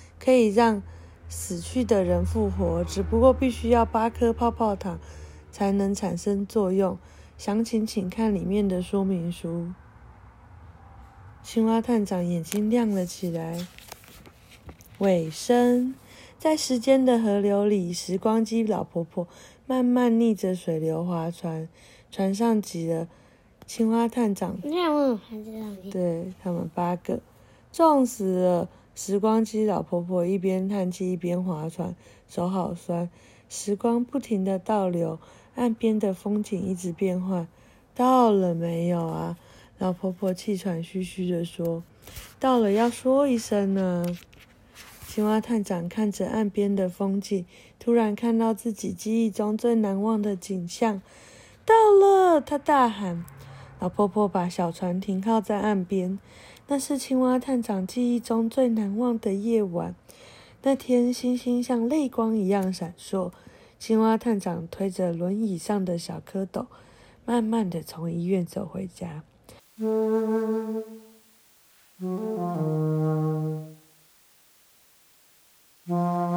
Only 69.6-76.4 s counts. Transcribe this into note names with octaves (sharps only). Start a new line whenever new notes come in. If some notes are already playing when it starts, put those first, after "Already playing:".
A3
F#3
A3
F3
D#3
F3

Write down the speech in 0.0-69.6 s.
可以让死去的人复活，只不过必须要八颗泡泡糖才能产生作用。详情请看里面的说明书。青蛙探长眼睛亮了起来。尾声。在时间的河流里，时光机老婆婆慢慢逆着水流划船，船上挤了青蛙探长。对，他们八个，撞死了。时光机老婆婆一边叹气一边划船，手好酸。时光不停的倒流，岸边的风景一直变换。到了没有啊？老婆婆气喘吁吁地说：“到了，要说一声呢。”青蛙探长看着岸边的风景，突然看到自己记忆中最难忘的景象。到了！他大喊。老婆婆把小船停靠在岸边。那是青蛙探长记忆中最难忘的夜晚。那天星星像泪光一样闪烁。青蛙探长推着轮椅上的小蝌蚪，慢慢地从医院走回家。